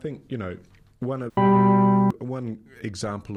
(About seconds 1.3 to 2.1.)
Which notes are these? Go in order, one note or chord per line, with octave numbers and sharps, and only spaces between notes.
B2 G3 G5 B5